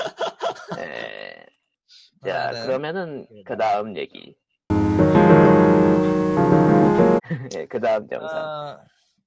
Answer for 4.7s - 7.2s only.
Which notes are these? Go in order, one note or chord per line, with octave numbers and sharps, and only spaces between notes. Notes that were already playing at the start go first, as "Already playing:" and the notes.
Already playing: F2 G#2
D#3 F#3
F3 G#3
D#3 F#3
D#3 F#3
C#3 F3
D#3 F#3
F3 G#3
F3 G#3
F#3 A#3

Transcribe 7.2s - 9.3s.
예, 그 다음 영상. 어,